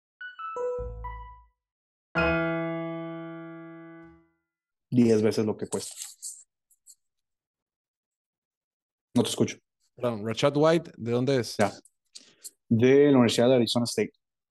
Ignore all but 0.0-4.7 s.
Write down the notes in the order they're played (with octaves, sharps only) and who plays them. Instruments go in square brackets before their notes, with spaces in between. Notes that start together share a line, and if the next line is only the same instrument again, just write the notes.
[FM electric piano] F#6
E6
B4
A1
B5
[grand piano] E3 F6 D#7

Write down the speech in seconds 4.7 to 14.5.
10 veces lo que cuesta. No te escucho. Perdón, Rashad White, ¿de dónde es? Ya de la Universidad de Arizona State.